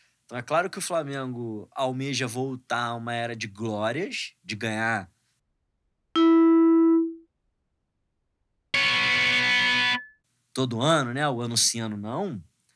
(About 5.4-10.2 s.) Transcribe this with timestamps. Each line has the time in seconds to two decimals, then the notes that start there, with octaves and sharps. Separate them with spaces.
6.16 E4
8.75 B3 C#5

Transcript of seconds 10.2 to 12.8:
todo ano, né? O ano sim, ano não.